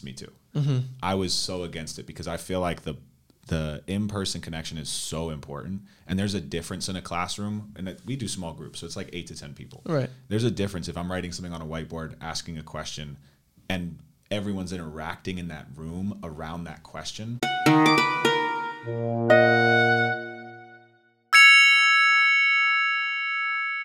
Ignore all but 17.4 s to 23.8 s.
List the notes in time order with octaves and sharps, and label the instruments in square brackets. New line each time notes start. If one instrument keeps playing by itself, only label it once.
[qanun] F#5
D#3
D6
B4
A#4
[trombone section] A#2
[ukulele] D#5 [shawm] F#5
[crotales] E6 G#6 C#7 F7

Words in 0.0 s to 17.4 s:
me to. Mm-hmm. I was so against it because I feel like the the in person connection is so important, and there's a difference in a classroom. And that- we do small groups, so it's like eight to ten people. Right. There's a difference if I'm writing something on a whiteboard, asking a question, and everyone's interacting in that room around that question.